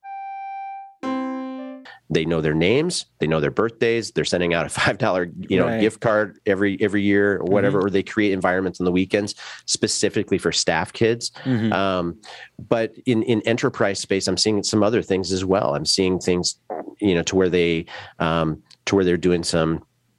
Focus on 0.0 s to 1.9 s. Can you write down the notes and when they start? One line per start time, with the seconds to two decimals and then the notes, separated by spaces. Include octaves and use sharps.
0.04 G5
1.03 C4 E4
1.58 D5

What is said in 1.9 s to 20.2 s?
they know their names they know their birthdays they're sending out a five dollar you know right. gift card every every year or whatever mm-hmm. or they create environments on the weekends specifically for staff kids mm-hmm. um, but in in enterprise space i'm seeing some other things as well i'm seeing things you know to where they um, to where they're doing some